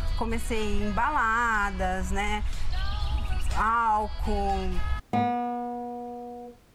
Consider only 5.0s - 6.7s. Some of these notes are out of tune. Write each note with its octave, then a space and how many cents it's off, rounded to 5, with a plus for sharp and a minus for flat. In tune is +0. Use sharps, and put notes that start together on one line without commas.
B3 -35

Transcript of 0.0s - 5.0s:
comecei em baladas, né? Álcool,